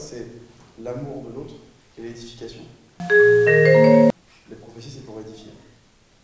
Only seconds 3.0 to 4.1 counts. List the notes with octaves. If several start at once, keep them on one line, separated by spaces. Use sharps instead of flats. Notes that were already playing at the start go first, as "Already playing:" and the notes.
Already playing: F3
G#4
A#2
D#3 A#4
C5
A#3
C#5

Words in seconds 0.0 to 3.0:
C'est l'amour de l'autre et l'édification.